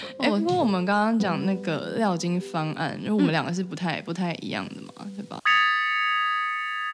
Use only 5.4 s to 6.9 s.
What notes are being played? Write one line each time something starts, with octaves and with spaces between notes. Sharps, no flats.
D#6 G#6 A6 B6 C#7 F7